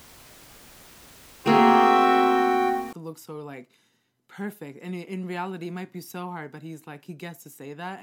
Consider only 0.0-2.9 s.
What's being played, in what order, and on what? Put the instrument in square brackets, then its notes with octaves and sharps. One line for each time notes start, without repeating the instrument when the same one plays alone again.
[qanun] A3 A#3 G#4 [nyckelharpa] C4 E5 [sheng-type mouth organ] F#4 G5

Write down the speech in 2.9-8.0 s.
to look so like perfect. And in reality, it might be so hard, but he's like, he gets to say that